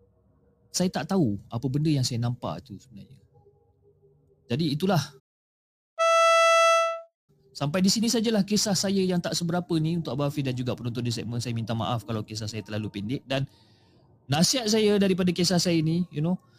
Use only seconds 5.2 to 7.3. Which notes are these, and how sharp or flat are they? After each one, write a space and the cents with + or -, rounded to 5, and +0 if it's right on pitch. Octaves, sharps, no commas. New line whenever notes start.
E5 +10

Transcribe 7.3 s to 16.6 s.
sampai di sini sajalah kisah saya yang tak seberapa ni untuk Abah Hafiz dan juga penonton di segmen saya minta maaf kalau kisah saya terlalu pendek dan nasihat saya daripada kisah saya ni you know